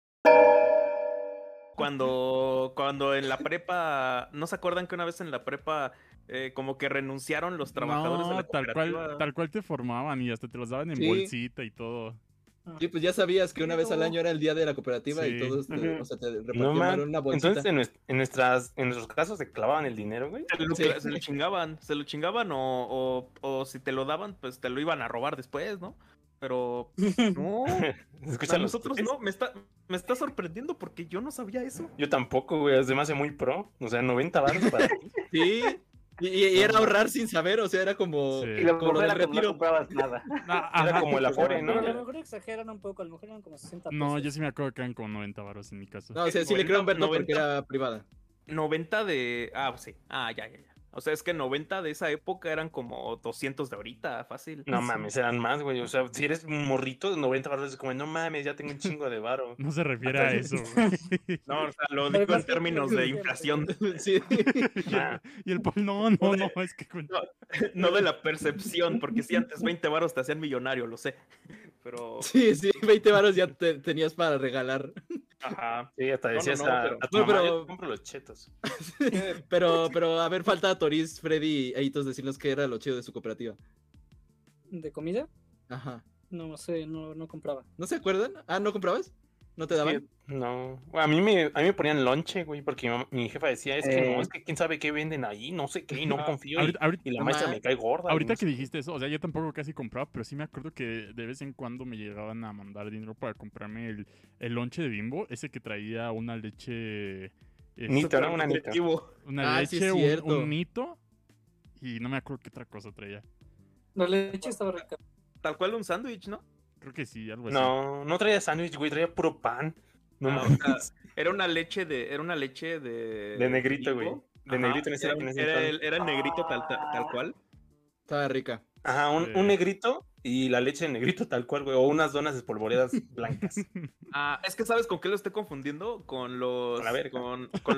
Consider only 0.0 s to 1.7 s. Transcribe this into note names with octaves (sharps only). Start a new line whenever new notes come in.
D4 B4 D5 D#5 G#5 A#5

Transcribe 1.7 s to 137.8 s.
cuando, cuando en la prepa, ¿no se acuerdan que una vez en la prepa eh, como que renunciaron los trabajadores de No, la tal cual, tal cual te formaban y hasta te los daban en Sí. bolsita y todo. Sí, pues ya sabías que una vez al año era el día de la cooperativa Sí. y todos te, Ujú. o sea, te No repartieron una bolsita. Entonces, en, nues- en nuestras, en nuestros casos se clavaban el dinero, güey. Se lo, Sí. se lo chingaban, se lo chingaban o, o, o si te lo daban, pues te lo iban a robar después, ¿no? Pero no, a nosotros no, me está, me está sorprendiendo porque yo no sabía eso. Yo tampoco, güey. Es demasiado muy pro. O sea, 90 baros para ti. Sí. Y, y- y era ahorrar sin saber, o sea, era como, Sí. Y lo como lo del cuando no retiro. comprabas nada. Ah, Era ajá. como el Afore, ¿no? A lo mejor exageran un poco, a lo mejor eran como 60 pesos. No, yo sí me acuerdo que eran como 90 varos en mi caso. No, o sea, sí le creo a Humberto 90. porque era privada. 90 de... Ah, sí. Ah, ya, ya, ya. O sea, es que 90 de esa época eran como 200 de ahorita, fácil. No mames, eran más, güey. O sea, si eres un morrito de 90 baros, es como, no mames, ya tengo un chingo de varo. No se refiere a eso, güey. No, o sea, lo digo en términos de inflación, Sí. Y el Paul, no, no, no, es que... no de la percepción, porque si antes 20 varos te hacían millonario, lo sé. Pero, sí, sí, 20 varos ya te- tenías para regalar. Ajá. sí, hasta No, no, decías no, a, pero- a tu No, mamá, pero- yo te compro los chetos. Pero, pero, a ver, falta a Toris, Freddy y Eitos decirnos qué era lo chido de su cooperativa. ¿De comida? Ajá. No sé, no, no compraba. ¿No se acuerdan? Ah, ¿no comprabas? ¿No te daban? Sí, no, a mí me, a mí me ponían lonche, güey, porque mi, jefa decía, es que Eh. no, es que quién sabe qué venden ahí, no sé qué, y no confío. y- Ahorita, y, la maestra me cae gorda. ahorita no que sé. dijiste eso, o sea, yo tampoco casi compraba, pero sí me acuerdo que de vez en cuando me llegaban a mandar dinero para comprarme el, el lonche de bimbo, ese que traía una leche... Nito, ¿no? Una. Colectivo. Una Ah, sí es leche, un- cierto. un, nito, y no me acuerdo qué otra cosa traía. La leche estaba rica. Tal cual un sándwich, ¿no? Creo que sí, algo así. No, no traía sándwich, güey, traía puro pan. No Ah, o mames. sea, era una leche de, era una leche de. De negrito, güey. De negrito en ese- era, era el, era el negrito tal, tal, tal cual. Estaba rica. Ajá, un, un negrito y la leche de negrito tal cual, güey, o unas donas espolvoreadas blancas. Ah, es que sabes con qué lo estoy confundiendo con los Con la verga. con, con